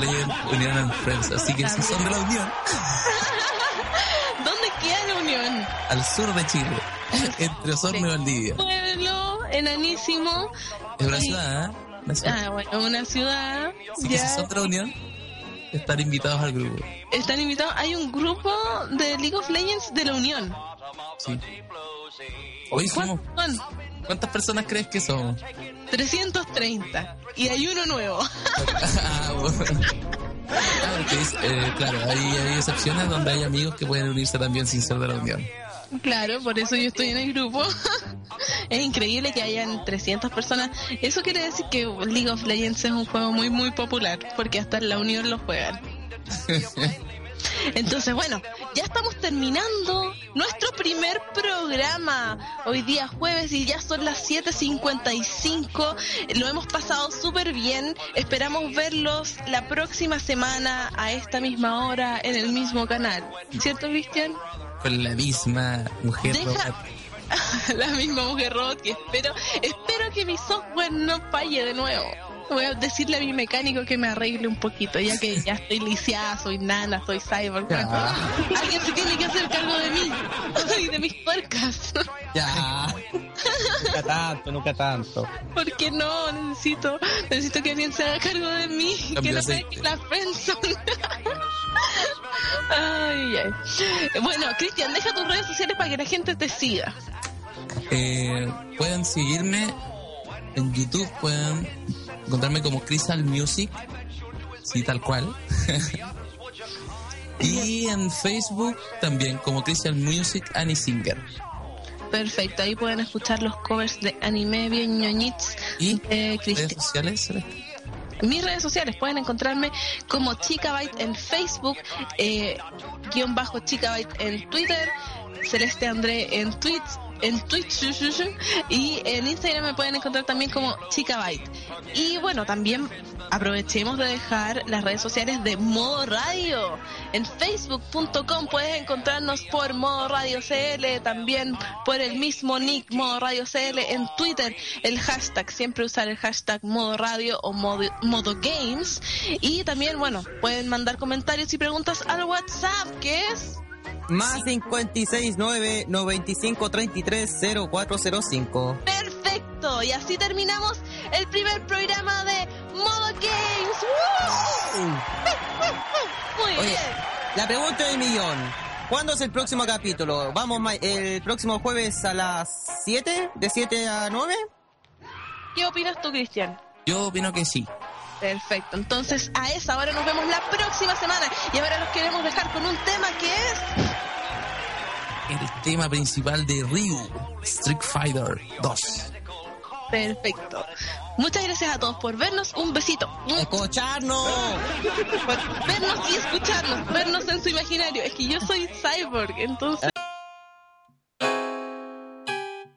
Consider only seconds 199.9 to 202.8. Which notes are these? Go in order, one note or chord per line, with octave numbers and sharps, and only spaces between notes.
F4
C4 D#4 E4 F#4 G#4 B4
G4 G#5 B5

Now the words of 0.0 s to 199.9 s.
Legends Unión and Friends. Así que si son de la Unión, ¿Dónde queda la unión? al sur de Chile, entre Osorno y Valdivia. Pueblo enanísimo. Es una ciudad, ¿eh? Una ciudad. Ah, bueno, una ciudad. Así que si es otra unión, estar invitados al grupo. están invitados. Hay un grupo de League of Legends de la Unión. Sí. Hoy somos. ¿Cuántas personas crees que somos? 330. Y hay uno nuevo. Ah, bueno. Ah, es, eh, claro, hay, hay excepciones donde hay amigos que pueden unirse también sin ser de la unión. Claro, por eso yo estoy en el grupo. es increíble que hayan 300 personas. Eso quiere decir que League of Legends es un juego muy, muy popular, porque hasta en la Unión lo juegan. Entonces, bueno, ya estamos terminando nuestro primer programa. Hoy día jueves y ya son las 7.55. Lo hemos pasado súper bien. Esperamos verlos la próxima semana a esta misma hora en el mismo canal. ¿Cierto, Cristian? Con la misma mujer Deja- la misma mujer robot que espero, espero que mi software no falle de nuevo. Voy a decirle a mi mecánico que me arregle un poquito, ya que ya estoy lisiada, soy nana, soy cyborg. Ya. Alguien se tiene que hacer cargo de mí y de mis tuercas. Ya. nunca tanto, nunca tanto. ¿Por qué no? Necesito, necesito que alguien se haga cargo de mí, Cambio que no de se aceite. deje la friendzone. Ay, ay. Bueno, Cristian, deja tus redes sociales para que la gente te siga. Eh, pueden seguirme en YouTube, pueden encontrarme como Crystal Music, sí, tal cual. y en Facebook también como Crystal Music Annie Singer. Perfecto, ahí pueden escuchar los covers de anime bien ñoñits ¿Y de redes sociales? Mis redes sociales pueden encontrarme como Chicabyte en Facebook, eh, guion bajo Chicabyte en Twitter, Celeste André en Twitch, en Twitch y en Instagram me pueden encontrar también como Chicabyte. Y bueno, también aprovechemos de dejar las redes sociales de Modo Radio. En facebook.com puedes encontrarnos por Modo Radio CL, también por el mismo nick Modo Radio CL en Twitter, el hashtag, siempre usar el hashtag Modo Radio o Modo, modo Games. Y también, bueno, pueden mandar comentarios y preguntas al WhatsApp, que es Más 56 9 95 33 0405. perfecto. Y así terminamos el primer programa de Modo Games. ¡Woo! Muy Oye, bien. la pregunta del millón. ¿Cuándo es el próximo capítulo? ¿Vamos el próximo jueves a las 7? ¿De 7 a 9? ¿Qué opinas tú, Cristian? Yo opino que sí. Perfecto, entonces a esa hora nos vemos la próxima semana y ahora los queremos dejar con un tema que es El tema principal de Ryu, Street Fighter 2. Perfecto. Muchas gracias a todos por vernos, un besito. ¡Escucharnos! Por vernos y escucharnos, vernos en su imaginario. Es que yo soy cyborg, entonces